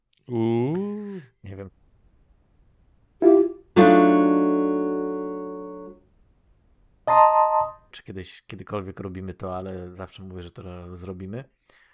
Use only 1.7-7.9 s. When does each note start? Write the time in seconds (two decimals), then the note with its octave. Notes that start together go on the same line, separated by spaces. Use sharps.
3.22 E4 F4 G4
3.76 F#3 A3 D4 D#4 F4
7.07 D#5 A5 A#5 C6 D#6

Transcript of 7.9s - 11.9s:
czy kiedyś, kiedykolwiek robimy to, ale zawsze mówię, że to zrobimy.